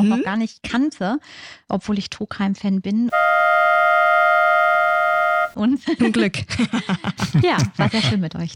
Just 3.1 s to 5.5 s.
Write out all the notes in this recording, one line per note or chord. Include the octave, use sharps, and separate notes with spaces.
D#5 F5